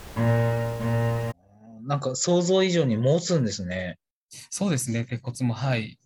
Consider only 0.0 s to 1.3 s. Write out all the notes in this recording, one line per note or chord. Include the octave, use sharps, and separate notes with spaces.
A#2
A#2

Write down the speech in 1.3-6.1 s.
なんか想像以上に持つんですね。そうですね、鉄骨も、はい。